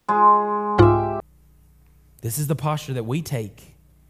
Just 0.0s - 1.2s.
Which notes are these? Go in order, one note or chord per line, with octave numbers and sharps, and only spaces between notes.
G#3
C2 G#2 F4 G4 E5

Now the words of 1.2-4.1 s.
This is the posture that we take